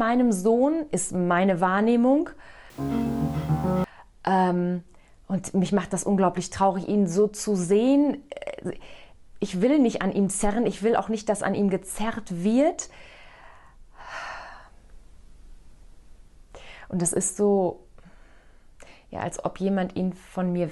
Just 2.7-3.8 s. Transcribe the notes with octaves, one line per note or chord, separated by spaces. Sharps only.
C#2
A#3
C#3
D#2
D#2
D#2
F#3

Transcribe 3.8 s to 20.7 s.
Ähm, und mich macht das unglaublich traurig, ihn so zu sehen. Ich will nicht an ihm zerren, ich will auch nicht, dass an ihm gezerrt wird. Und das ist so, ja, als ob jemand ihn von mir